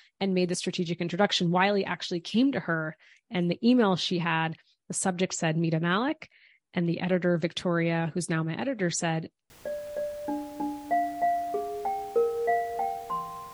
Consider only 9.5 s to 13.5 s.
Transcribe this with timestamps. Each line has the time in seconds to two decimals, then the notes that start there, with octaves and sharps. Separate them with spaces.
9.65 D5
9.97 D5
10.28 D4
10.60 D4
10.91 F5
11.22 F5
11.54 G#4
11.85 G5
12.16 A#4
12.47 F5
12.79 G5
13.10 C6